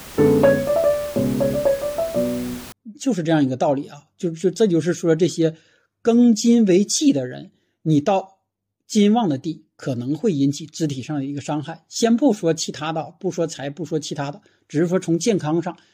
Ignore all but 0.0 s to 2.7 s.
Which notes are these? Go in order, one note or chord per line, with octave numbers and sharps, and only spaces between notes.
F#2 D3 G#3 B3 A4
C#5
D5
E5
D5
C#2 B2 G#3 C#5
C#5
D5
C#5
D5
E5
B2 F#3 B3 D5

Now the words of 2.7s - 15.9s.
就是这样一个道理啊。就就这就是说，这些庚金为忌的人，你到金旺的地，可能会引起肢体上的一个伤害。先不说其他的，不说财，不说其他的，只是说从健康上，